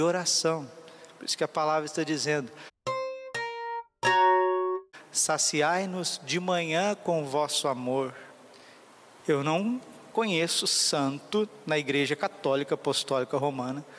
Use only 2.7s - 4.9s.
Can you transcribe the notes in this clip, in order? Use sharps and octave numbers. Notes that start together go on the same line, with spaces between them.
C5
A#4
F#4 C#5 A#5